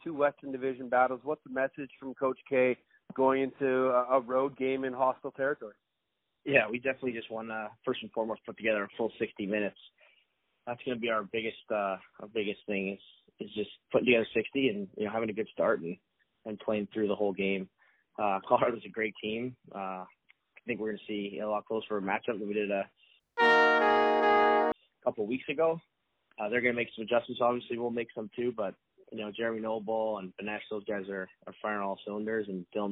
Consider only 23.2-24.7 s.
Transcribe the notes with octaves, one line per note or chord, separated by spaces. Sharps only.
A#3 D#4 F#4 A#4
G#4
G#4